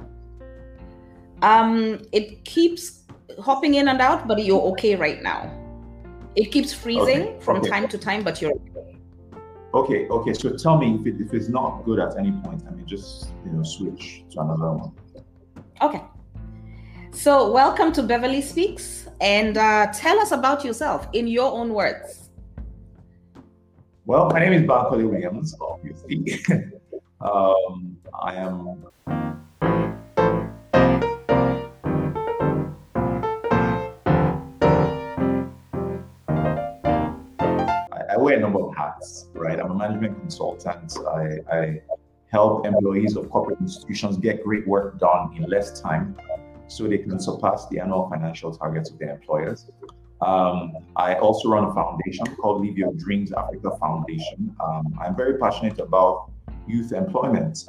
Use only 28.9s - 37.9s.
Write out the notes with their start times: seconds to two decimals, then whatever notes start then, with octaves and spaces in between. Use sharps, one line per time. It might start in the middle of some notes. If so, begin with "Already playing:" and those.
29.07 F2 D#3 A#3
29.62 A1 A2 F3
30.17 A1 A2 F3 A4 C5
30.73 C2 C3 F3 A#3 C5 D#5
31.02 A#4
31.29 C2 C3 F3 A#3 A#4 D5
31.84 G1 F2 D#3 G3
32.15 A4
32.27 A#4
32.39 G1 F2 D#3 G3 A4 C5
32.95 C2 A#2 F3
33.23 A4
33.44 A#4
33.51 C2 A#2 F3 A4 C5
34.06 F1 D#2 D3 F3
34.62 F1 D#2 D3 F3 A#4 D5
35.17 F2 C3 G3
35.73 F2 C3 G3
36.28 F1 D#2 D#3 A#3 D#5
36.36 F5
36.45 C5 D#5
36.56 D5 F5
36.84 F1 D#2 D#3 A#3 D5 F5
37.39 F2 C3 F3 A3 D#4 F5 A5
37.59 G5
37.68 F5 A5